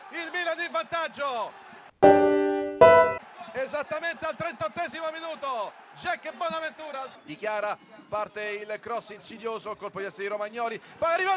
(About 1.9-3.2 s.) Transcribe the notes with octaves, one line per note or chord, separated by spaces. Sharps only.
D4 G4
B4 E5